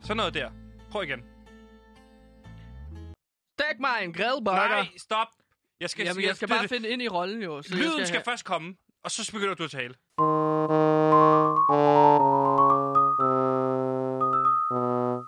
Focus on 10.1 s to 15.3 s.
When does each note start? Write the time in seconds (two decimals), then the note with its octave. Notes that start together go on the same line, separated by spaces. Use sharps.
10.18 D#3 C6
10.69 D#3
11.12 C6
11.20 C#6
11.33 D6
11.45 D6
11.56 C#6
11.69 D3 G#5
11.87 G#5
11.96 A#5
12.04 A5
12.19 C#3 A#5
12.32 B5
12.45 C6
12.58 C#6
12.70 D6
12.95 D#6
13.20 C3 E6
14.21 D#6
14.33 E6
14.45 D#6
14.71 B2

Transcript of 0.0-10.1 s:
Sådan noget der. Prøv igen. Stik mig en grillburger! Nej, stop. Jeg skal, Jamen, jeg skal bare finde ind i rollen jo. Så jeg Lyden skal, skal have- først komme, og så begynder du at tale.